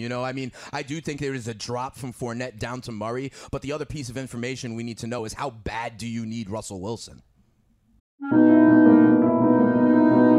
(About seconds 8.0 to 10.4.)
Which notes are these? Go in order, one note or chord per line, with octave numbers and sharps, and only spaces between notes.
C#4
B2 D#4
E4
B2
A#3
B2
E4
B2 D#4
A#3
B2
E4
B2